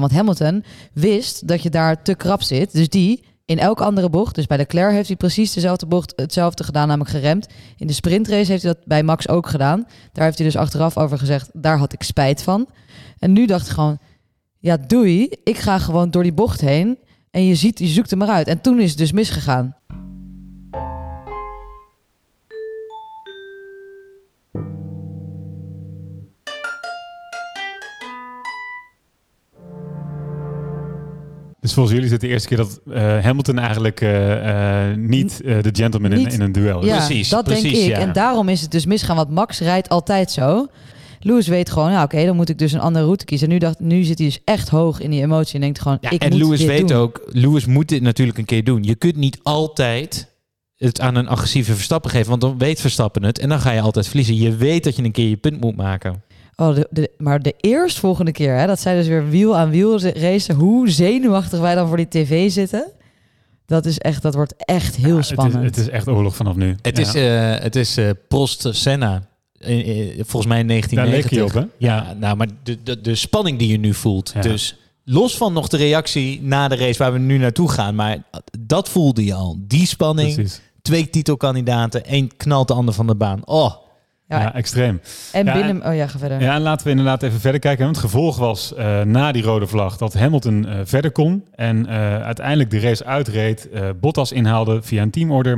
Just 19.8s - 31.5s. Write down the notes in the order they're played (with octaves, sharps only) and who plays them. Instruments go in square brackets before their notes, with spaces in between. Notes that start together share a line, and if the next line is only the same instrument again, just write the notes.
[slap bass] F#1
[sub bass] D#2 [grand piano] C3 [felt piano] C5 G#5 A5
[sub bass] F1 [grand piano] G#4 C6
[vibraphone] A4
A5
G4
[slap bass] G2 D#3 E3
[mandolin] D5
F6
F5
F5
G4
G#5
B3
B5
[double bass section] C2 F2 D3 F3 G3